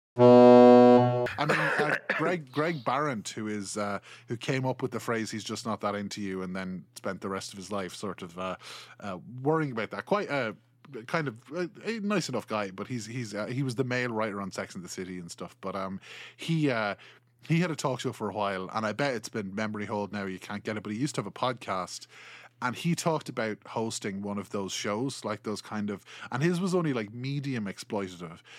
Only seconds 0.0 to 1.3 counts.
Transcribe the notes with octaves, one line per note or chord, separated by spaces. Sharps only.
B2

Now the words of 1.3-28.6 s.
I mean, uh, Greg Greg Behrendt, who is uh, who came up with the phrase "He's just not that into you," and then spent the rest of his life sort of uh, uh, worrying about that. Quite a kind of a, a nice enough guy, but he's he's uh, he was the male writer on Sex and the City and stuff. But um, he. Uh, he had a talk show for a while, and I bet it's been memory hold now. You can't get it, but he used to have a podcast, and he talked about hosting one of those shows, like those kind of, and his was only like medium exploitative.